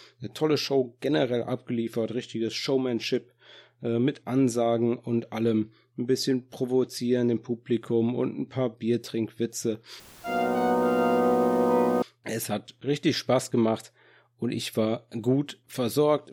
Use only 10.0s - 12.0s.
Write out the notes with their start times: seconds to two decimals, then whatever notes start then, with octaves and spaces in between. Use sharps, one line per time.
10.24 A#2 F#3 B3 D#4 F5
10.53 F#5
10.82 F5
11.67 B4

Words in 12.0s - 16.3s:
Es hat richtig Spaß gemacht und ich war gut versorgt.